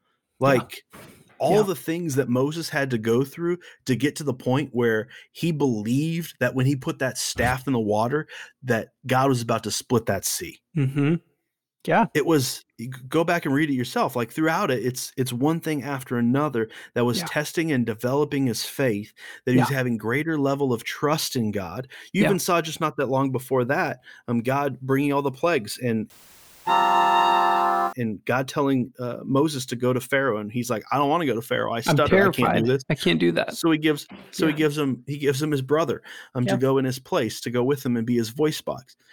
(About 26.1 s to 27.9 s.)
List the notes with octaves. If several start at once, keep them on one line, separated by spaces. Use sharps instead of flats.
G3 C4 F4 A5 A#5